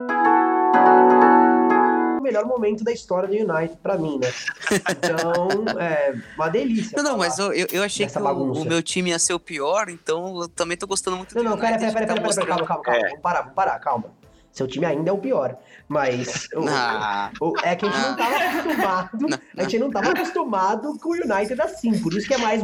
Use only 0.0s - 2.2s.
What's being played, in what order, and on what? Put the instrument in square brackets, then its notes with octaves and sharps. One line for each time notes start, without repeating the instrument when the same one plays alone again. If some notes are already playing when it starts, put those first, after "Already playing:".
Already playing: [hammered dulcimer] B3 B4 E5
E4 G#4
F#4 A4
B2 F#3 B3 D4 G#4 B4
F#4 A4
E4 G#4
F#4 A4
E4 G#4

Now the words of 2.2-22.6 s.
melhor momento da história do United para mim, né? Então, é uma delícia. Não, não, mas eu, eu achei que o, o, meu time ia ser o pior, então eu também tô gostando muito não, do Não, não, pera, pera, pera, pera, calma, calma, calma. É. Vamos parar, vamos parar, calma. Seu time ainda é o pior. Mas o- Ah, o- é que a gente não tava acostumado. Não, A gente não tava acostumado com o United assim, por isso que é mais